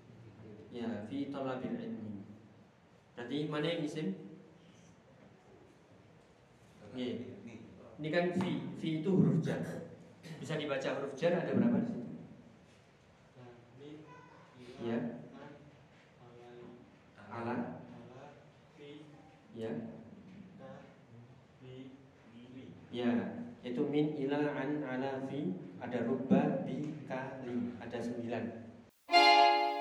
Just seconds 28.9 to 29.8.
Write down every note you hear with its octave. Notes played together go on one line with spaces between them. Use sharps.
D4 F4 G#4 F5